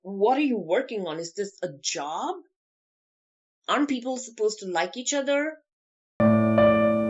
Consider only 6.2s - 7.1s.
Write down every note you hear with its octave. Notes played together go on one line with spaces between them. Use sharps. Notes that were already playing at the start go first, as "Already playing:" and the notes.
Already playing: A2 D5
D5